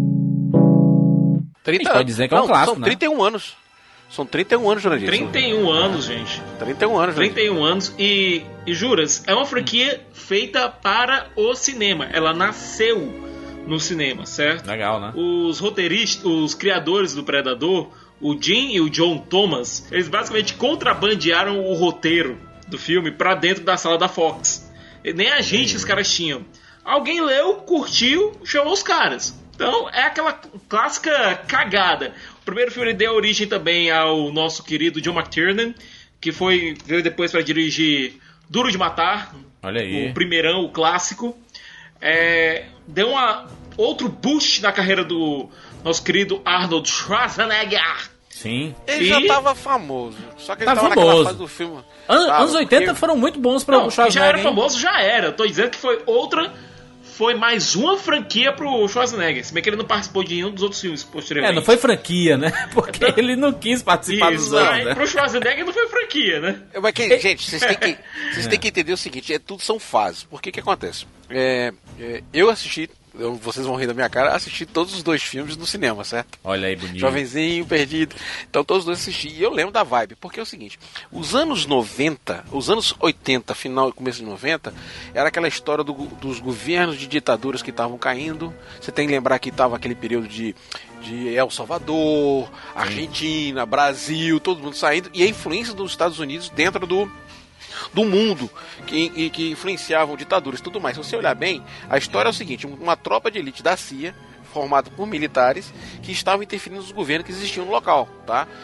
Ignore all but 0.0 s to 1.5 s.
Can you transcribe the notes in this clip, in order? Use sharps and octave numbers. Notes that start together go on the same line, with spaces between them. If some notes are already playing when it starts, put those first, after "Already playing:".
Already playing: C#3 E3 G3 C#4
C#3 E3 G3 C#4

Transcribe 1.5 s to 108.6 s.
a 30 gente pode dizer que é um Não, clássico, São né? 31 anos. São 31 anos, Jurandir. 31 anos, gente. 31 anos, Jurandir. 31 anos e, e juras, é uma franquia feita para o cinema. Ela nasceu no cinema, certo? Legal, né? Os roteiristas, os criadores do Predador, o Jim e o John Thomas, eles basicamente contrabandearam o roteiro do filme pra dentro da sala da Fox. E nem a gente os caras tinham. Alguém leu, curtiu, chamou os caras. Então é aquela clássica cagada. O primeiro filme deu origem também ao nosso querido John McTiernan, que foi veio depois para dirigir Duro de Matar, Olha aí. o primeirão, o clássico. É, deu uma, outro boost na carreira do nosso querido Arnold Schwarzenegger. Sim. Ele E- já tava famoso. Só que ele Tava tava, naquela famoso. fase do filme. An Tava, anos 80 porque- foram muito bons para Não, o que já era Schwarzenegger. hein? famoso, já era. Eu tô dizendo que foi outra. Foi mais uma franquia pro Schwarzenegger. Se bem que ele não participou de nenhum dos outros filmes É, posteriormente. não foi franquia, né? Porque ele não quis participar Isso, dos outros, né? pro Schwarzenegger não foi franquia, né? É, Mas que, gente, vocês têm que, vocês têm que entender o seguinte: é, tudo são fases. Por que que acontece? É, é, eu assisti, eu- vocês vão rir da minha cara, assisti todos os dois filmes no cinema, certo? Olha aí, bonito. Jovenzinho, perdido. Então todos os dois assisti. E eu lembro da vibe, porque é o seguinte: os anos 90, os anos 80, final e começo de 90, era aquela história do- dos governos de ditaduras que estavam caindo. Você tem que lembrar que estava aquele período de, de El Salvador, Argentina, Brasil, todo mundo saindo. E a influência dos Estados Unidos dentro do, do mundo que, e que influenciavam ditaduras e tudo mais. Se você olhar bem, a história é o seguinte: uma tropa de elite da CIA formado por militares que estavam interferindo nos governos que existiam no local, tá?